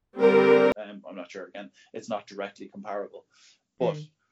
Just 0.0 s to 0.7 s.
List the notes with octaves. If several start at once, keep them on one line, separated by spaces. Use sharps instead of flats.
D3 G3 C4 A#4